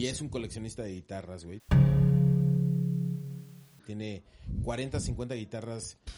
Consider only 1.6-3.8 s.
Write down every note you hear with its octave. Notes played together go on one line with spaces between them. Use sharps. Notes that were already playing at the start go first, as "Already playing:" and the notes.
C#3 F3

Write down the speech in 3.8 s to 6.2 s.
Tiene 40, 50 guitarras